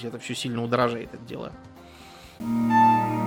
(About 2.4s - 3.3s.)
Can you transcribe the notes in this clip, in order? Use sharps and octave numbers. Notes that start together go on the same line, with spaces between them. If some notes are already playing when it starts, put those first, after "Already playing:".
Already playing: A#2 G3 A#3 D#4
A5